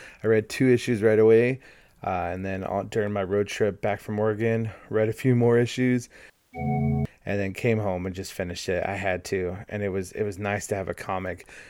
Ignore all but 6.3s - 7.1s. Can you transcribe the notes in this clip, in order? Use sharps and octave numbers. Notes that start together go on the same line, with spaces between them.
E2 C#3 E3 A3 F#5